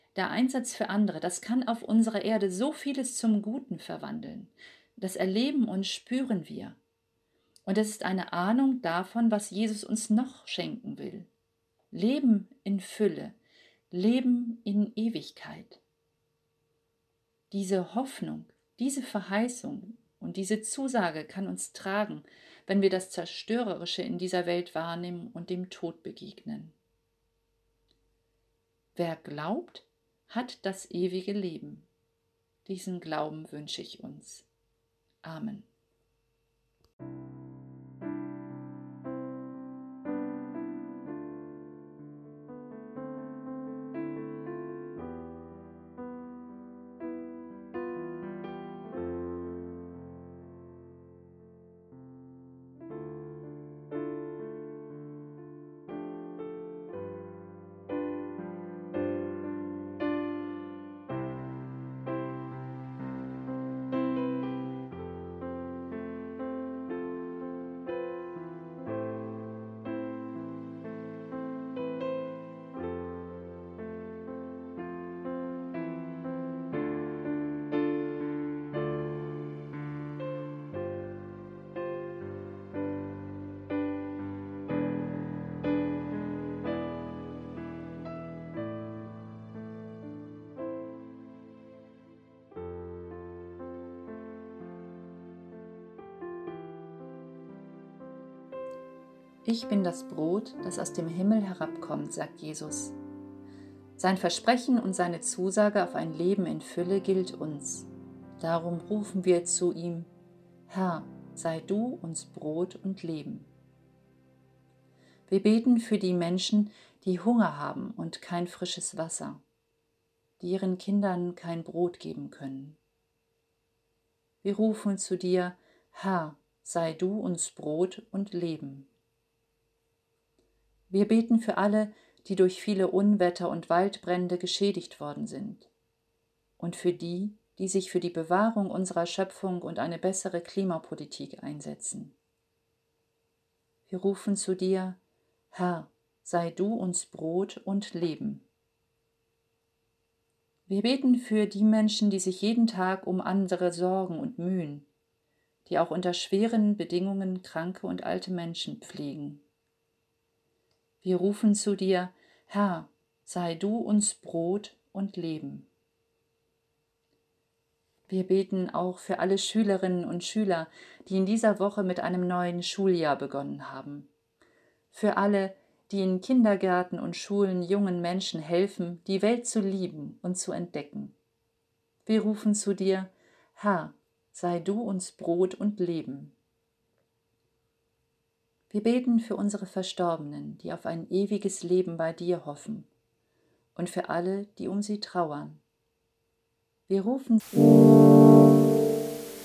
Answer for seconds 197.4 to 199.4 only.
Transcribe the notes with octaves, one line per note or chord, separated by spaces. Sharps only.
D3 G3 A3 A#3